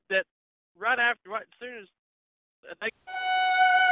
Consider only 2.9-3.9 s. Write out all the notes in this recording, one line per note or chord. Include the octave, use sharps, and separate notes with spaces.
F#5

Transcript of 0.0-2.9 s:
that right after, right as soon as they